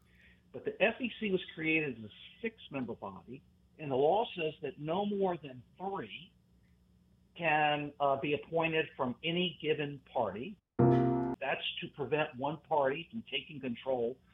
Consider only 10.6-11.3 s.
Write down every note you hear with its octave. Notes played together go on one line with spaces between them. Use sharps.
C2 C3 F3 A#3 F4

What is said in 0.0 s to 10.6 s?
But the FEC was created as a six member body, and the law says that no more than three can uh, be appointed from any given party.